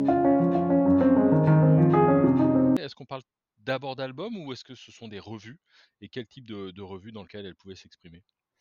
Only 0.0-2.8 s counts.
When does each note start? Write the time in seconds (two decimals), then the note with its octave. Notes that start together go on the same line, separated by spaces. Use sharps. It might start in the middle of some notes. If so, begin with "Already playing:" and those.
Already playing: C#3 G#3
0.08 F4
0.25 C#4
0.39 F3
0.55 F4
0.70 C#4
0.86 F#2
1.01 C4
1.16 G#3
1.32 D#3
1.47 D#3
1.62 C4
1.78 F3
1.93 G#4
2.08 C#4
2.24 C3
2.39 D#4
2.55 C4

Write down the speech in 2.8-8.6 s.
Est-ce qu'on parle d'abord d'albums ou est-ce que ce sont des revues? Et quel type de, de revues dans lesquelles elles pouvaient s'exprimer?